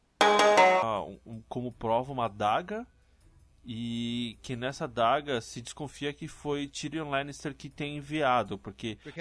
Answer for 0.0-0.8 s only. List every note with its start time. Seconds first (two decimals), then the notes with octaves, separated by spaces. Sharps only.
0.21 G#3
0.39 G#3
0.57 F#3